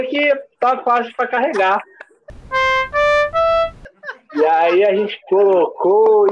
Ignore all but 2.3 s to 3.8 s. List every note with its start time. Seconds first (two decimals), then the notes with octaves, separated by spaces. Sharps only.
2.53 C5
2.94 D5
3.35 E5